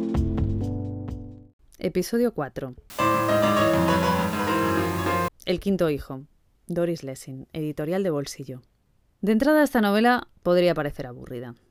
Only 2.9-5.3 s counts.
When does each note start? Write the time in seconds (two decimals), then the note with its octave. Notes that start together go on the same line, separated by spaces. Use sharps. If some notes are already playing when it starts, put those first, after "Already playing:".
2.99 A2 C5 D5
3.14 A2
3.28 G#2 D#5
3.42 G#2 D5
3.56 E3 C#5 D#5
3.74 F2
3.88 G2 B4 C#5
4.02 G2 B4 C#5
4.18 G#2
4.33 G#2
4.40 B4
4.47 E3 A#4 C5
4.62 F#2
4.77 F3
4.92 F#2
4.98 C#5
5.06 F3 A#4 C5